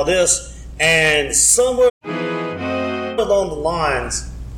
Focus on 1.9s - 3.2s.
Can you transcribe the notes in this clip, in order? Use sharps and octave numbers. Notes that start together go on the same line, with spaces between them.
E3 F3 B3 D#4 G#4 B4
F#2 A3 C4 F#4 C5 D#5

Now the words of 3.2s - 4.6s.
along the lines,